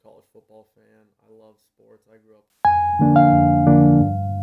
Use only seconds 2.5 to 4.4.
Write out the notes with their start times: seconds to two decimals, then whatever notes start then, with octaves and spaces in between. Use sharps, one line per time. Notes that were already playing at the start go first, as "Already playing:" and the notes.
2.65 F2 G#5
2.99 D3 F3 A#3 D4
3.16 F5
3.33 F2
3.67 D3 F3 A#3 D4
4.00 G2